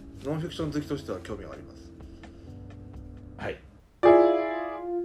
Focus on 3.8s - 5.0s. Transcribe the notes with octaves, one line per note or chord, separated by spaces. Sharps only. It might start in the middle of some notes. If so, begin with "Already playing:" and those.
E4 F4 G#4 D5